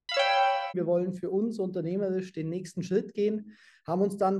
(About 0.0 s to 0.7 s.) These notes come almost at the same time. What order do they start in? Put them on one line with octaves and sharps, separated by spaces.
B5 F5 E6 C#5 G5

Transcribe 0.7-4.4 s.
wir wollen für uns unternehmerisch den nächsten Schritt gehen, haben uns dann